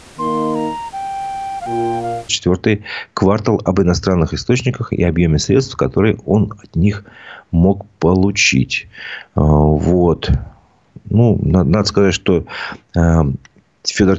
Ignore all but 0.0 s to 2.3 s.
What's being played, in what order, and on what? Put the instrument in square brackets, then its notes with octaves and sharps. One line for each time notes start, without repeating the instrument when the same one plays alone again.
[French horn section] D#3 A#3 D#4 [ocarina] C6
[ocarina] A#5
G5
F5
[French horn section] A#2 A#3 F4 [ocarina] G5
[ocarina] F5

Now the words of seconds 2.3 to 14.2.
четвертый квартал об иностранных источниках и объеме средств, которые он от них мог получить. Вот. Ну, надо сказать, что Федор